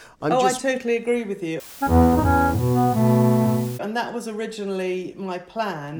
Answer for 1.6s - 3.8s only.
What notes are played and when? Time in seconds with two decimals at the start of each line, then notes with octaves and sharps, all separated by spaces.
1.82 C#4
1.88 E2 B3
2.16 D#4
2.23 E2 C#4
2.58 B2
2.71 B3
2.94 B2 A3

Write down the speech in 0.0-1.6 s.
I'm oh, just... I totally agree with you.